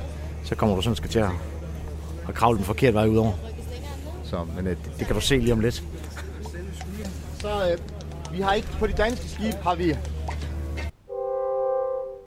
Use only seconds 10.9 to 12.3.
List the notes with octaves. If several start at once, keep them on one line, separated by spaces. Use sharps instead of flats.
G4 B4 C5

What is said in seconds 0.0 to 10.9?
så kommer du sådan skal til at, at kravle den forkerte vej ud over. Så, men det, det kan du se lige om lidt. Så øh, vi har ikke, på de danske skib har vi,